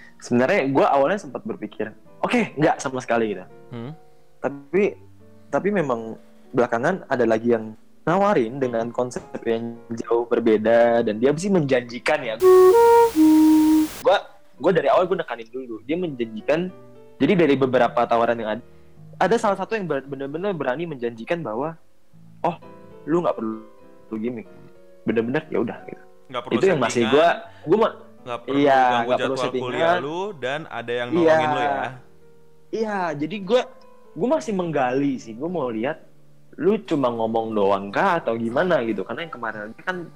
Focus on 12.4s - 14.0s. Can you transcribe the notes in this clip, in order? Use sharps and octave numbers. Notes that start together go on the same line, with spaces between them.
F#4
A#4
D#4